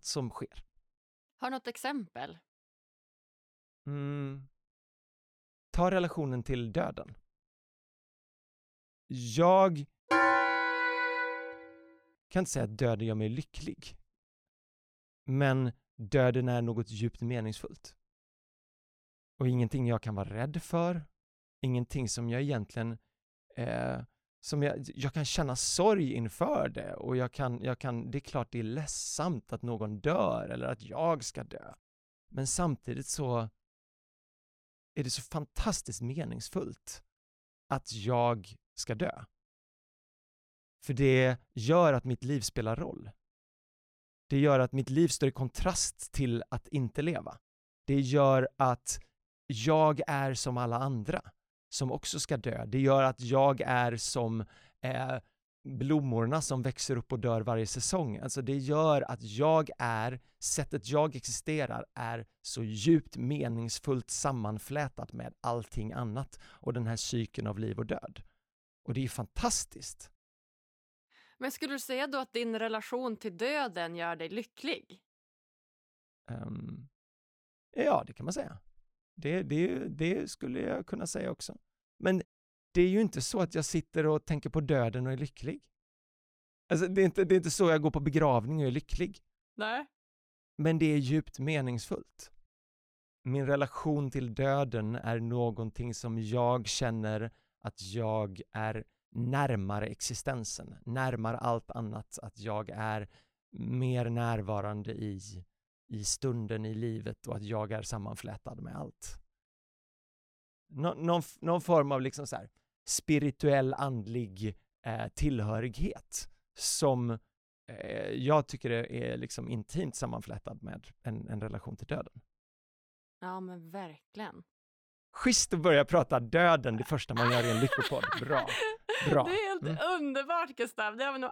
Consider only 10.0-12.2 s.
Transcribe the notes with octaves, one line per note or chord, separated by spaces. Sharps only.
E4 B4 C#5 G5 C6 F6 A6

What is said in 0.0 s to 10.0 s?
som sker. Har något exempel? Mm. Ta relationen till döden. Jag